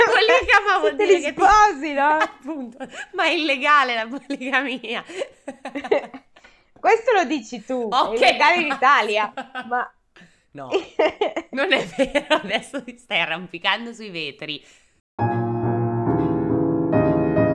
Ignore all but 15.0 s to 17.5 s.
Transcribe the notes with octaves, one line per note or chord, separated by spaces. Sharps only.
B1 A#2 G#5
B1 A#2
D#2 C#3 E3
D#2 C#3 E3
D#2 C#3 E3 D#5
C#3 D#5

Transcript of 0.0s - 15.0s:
poligama vuol dire che ti- sposi, no? Appunto, ma è illegale la poligamia. Questo lo dici tu, Ok. è illegale in Italia, ma... No, non è vero, adesso ti stai arrampicando sui vetri.